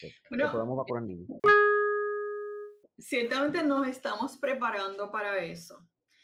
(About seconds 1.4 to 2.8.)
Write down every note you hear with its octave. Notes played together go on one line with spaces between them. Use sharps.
G#4 D#6 G#6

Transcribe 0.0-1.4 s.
Que, podemos vacunar niños.